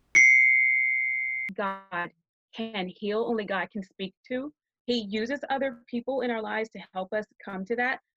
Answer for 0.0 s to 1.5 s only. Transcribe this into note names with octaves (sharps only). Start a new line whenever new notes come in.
C7 C#7